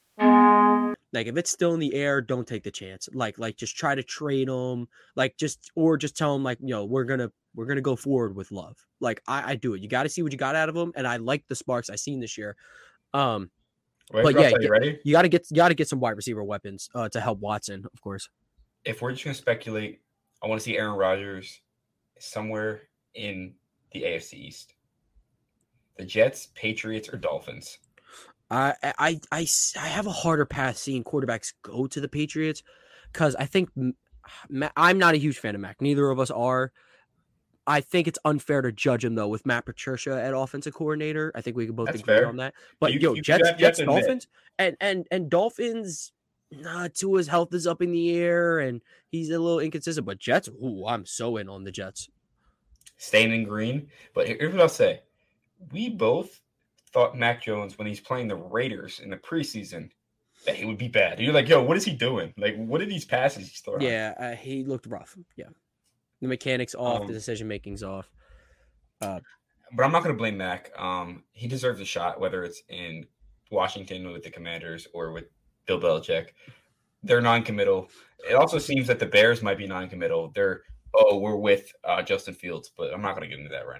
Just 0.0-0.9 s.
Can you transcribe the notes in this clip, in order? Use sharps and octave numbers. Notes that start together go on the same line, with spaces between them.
G#3 B3